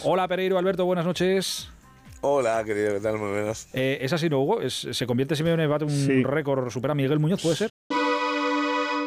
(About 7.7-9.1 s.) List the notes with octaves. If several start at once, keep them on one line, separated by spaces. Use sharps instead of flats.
D4 B4 B5 C#6 D#6 D#7